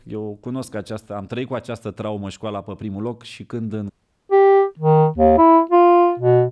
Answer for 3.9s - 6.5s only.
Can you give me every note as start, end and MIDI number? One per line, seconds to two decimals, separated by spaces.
4.32 4.63 67
4.79 5.07 51
5.18 5.33 39
5.38 5.59 64
5.71 6.14 65
6.20 6.43 47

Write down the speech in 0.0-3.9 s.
Eu cunosc această, am trăit cu această traumă școala pe primul loc și când în